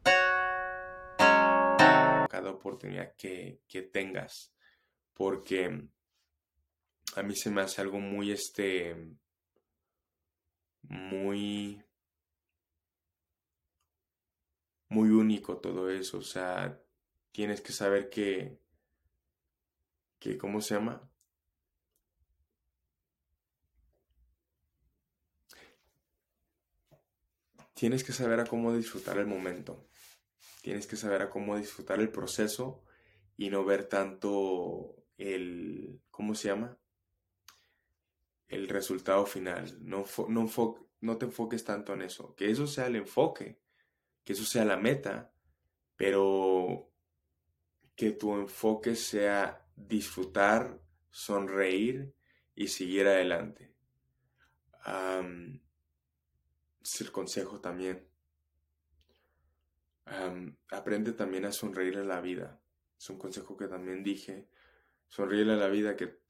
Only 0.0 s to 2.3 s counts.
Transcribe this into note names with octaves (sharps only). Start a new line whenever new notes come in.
F#4 C#5 F#5
F#3 G#3 C#4 C#5
C3 D#3 F#3 C4 F#4 A4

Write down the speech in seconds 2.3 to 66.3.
cada oportunidad que, tengas. Porque a mí se me hace algo muy, este, muy, muy único todo eso. O sea, tienes que saber que, que, ¿cómo se llama? tienes que saber a cómo disfrutar el momento. Tienes que saber a cómo disfrutar el proceso y no ver tanto el, ¿cómo se llama? El resultado final. No, no, no te enfoques tanto en eso. Que eso sea el enfoque, que eso sea la meta, pero que tu enfoque sea disfrutar, sonreír y seguir adelante es el consejo también. aprende también a sonreír a la vida. Es un consejo que también dije. Sonríe a la vida que,